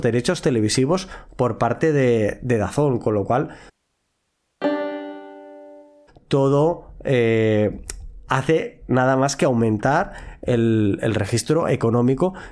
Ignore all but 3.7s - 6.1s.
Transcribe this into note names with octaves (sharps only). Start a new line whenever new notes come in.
D4 G4